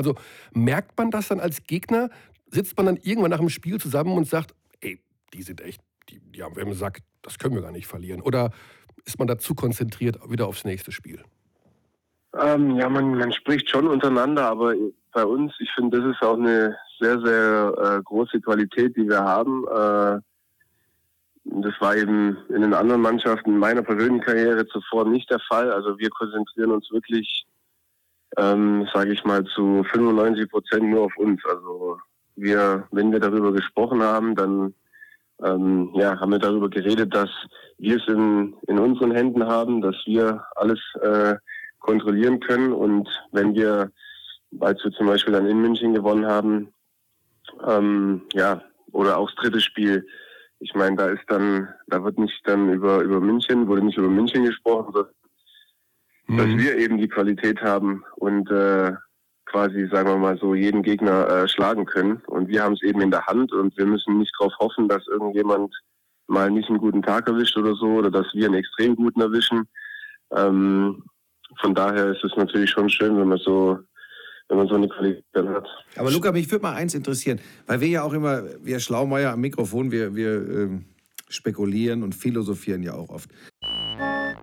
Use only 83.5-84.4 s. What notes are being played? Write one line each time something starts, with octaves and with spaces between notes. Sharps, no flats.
A1 F#7
G#3 C#4 A6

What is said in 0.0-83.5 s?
Also, merkt man das dann als Gegner? Sitzt man dann irgendwann nach dem Spiel zusammen und sagt, ey, die sind echt, die, die haben wir im Sack, das können wir gar nicht verlieren? Oder ist man da zu konzentriert wieder aufs nächste Spiel? Ähm, ja, man, man spricht schon untereinander, aber bei uns, ich finde, das ist auch eine sehr, sehr äh, große Qualität, die wir haben. Äh, das war eben in den anderen Mannschaften meiner persönlichen Karriere zuvor nicht der Fall. Also wir konzentrieren uns wirklich, ähm, sage ich mal, zu 95 Prozent nur auf uns. Also wir, wenn wir darüber gesprochen haben, dann ähm, ja, haben wir darüber geredet, dass wir es in, in unseren Händen haben, dass wir alles äh, kontrollieren können. Und wenn wir, als wir zum Beispiel dann in München gewonnen haben, ähm, ja, oder auch das dritte Spiel, ich meine, da ist dann, da wird nicht dann über, über München, wurde nicht über München gesprochen, sondern mhm. dass wir eben die Qualität haben und äh, quasi, sagen wir mal so, jeden Gegner äh, schlagen können. Und wir haben es eben in der Hand und wir müssen nicht darauf hoffen, dass irgendjemand mal nicht einen guten Tag erwischt oder so, oder dass wir einen extrem guten erwischen. Ähm, von daher ist es natürlich schon schön, wenn man so wenn man so eine Qualität hat. Aber Luca, mich würde mal eins interessieren, weil wir ja auch immer, wir Schlaumeier am Mikrofon, wir, wir äh, spekulieren und philosophieren ja auch oft.